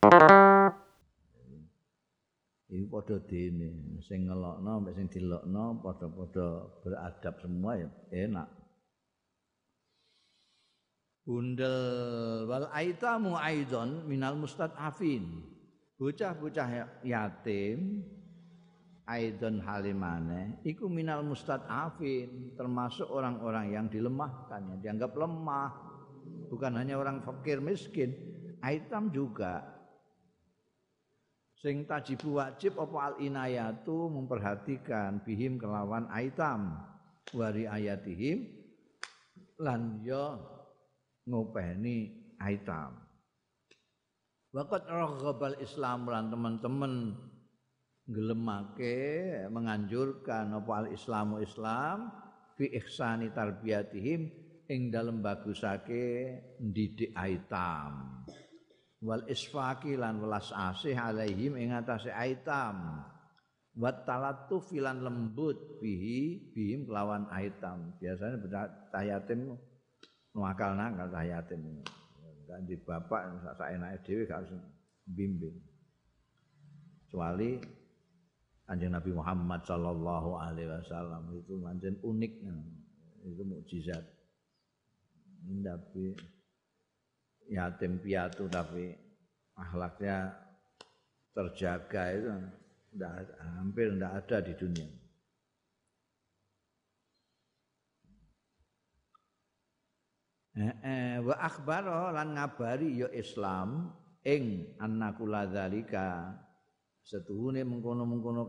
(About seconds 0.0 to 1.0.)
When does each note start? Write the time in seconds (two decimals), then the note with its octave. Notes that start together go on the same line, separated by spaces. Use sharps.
0.03 G#2
0.12 F3
0.20 D#3
0.29 G3